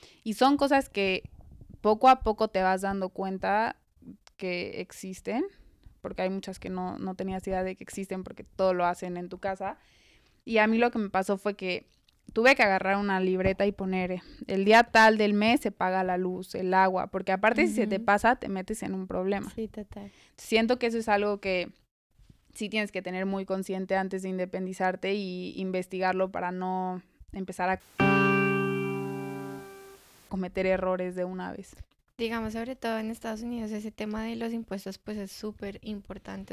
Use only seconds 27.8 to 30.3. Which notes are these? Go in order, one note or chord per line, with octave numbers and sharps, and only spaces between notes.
C#3 G3 G4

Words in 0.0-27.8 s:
Y son cosas que poco a poco te vas dando cuenta que existen porque hay muchas que no, no tenías idea de que existen porque todo lo hacen en tu casa. Y a mí lo que me pasó fue que tuve que agarrar una libreta y poner el día tal del mes se paga la luz, el agua, porque aparte si se te pasa te metes en un problema. Sí, total. Siento que eso es algo que sí tienes que tener muy consciente antes de independizarte y investigarlo para no empezar a